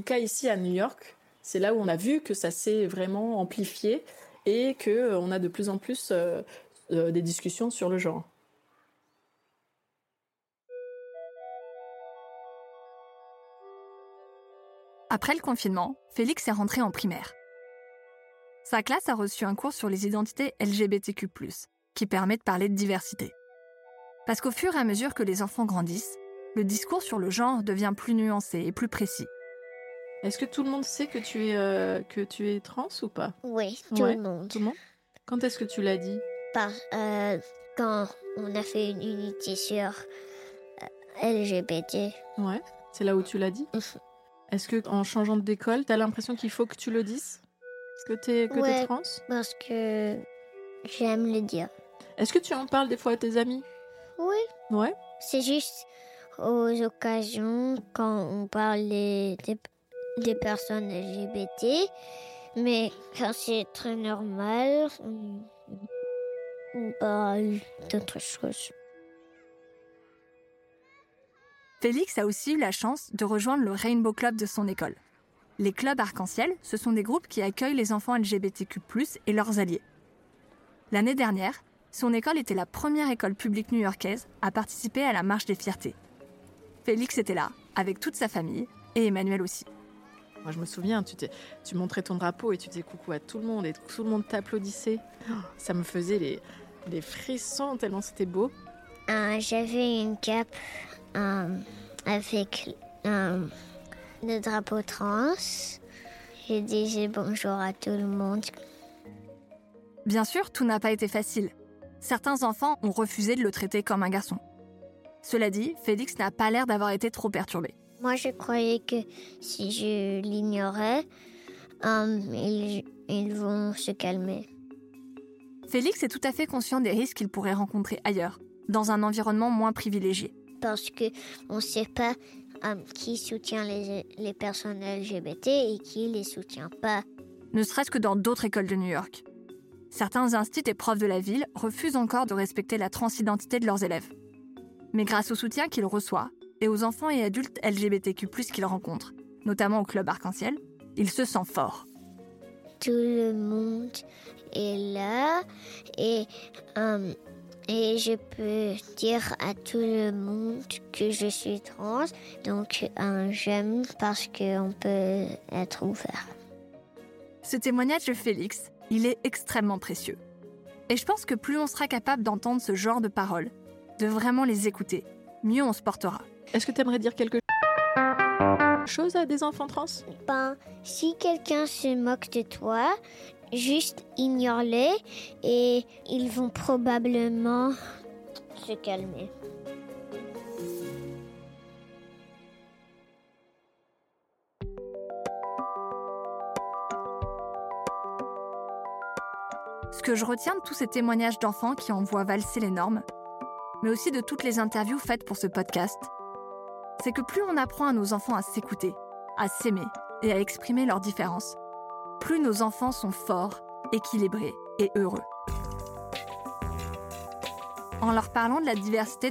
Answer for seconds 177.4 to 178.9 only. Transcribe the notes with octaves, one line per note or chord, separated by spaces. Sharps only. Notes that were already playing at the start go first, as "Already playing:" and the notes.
A5
D#5
D#5
C4
G4
G2
D4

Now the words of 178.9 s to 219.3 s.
chose à des enfants trans? Ben, si quelqu'un se moque de toi, juste ignore-les et ils vont probablement Ce que je retiens de tous ces témoignages d'enfants qui envoient valser les normes, mais aussi de toutes les interviews faites pour ce podcast, c'est que plus on apprend à nos enfants à s'écouter, à s'aimer et à exprimer leurs différences, plus nos enfants sont forts, équilibrés et heureux. En leur parlant de la diversité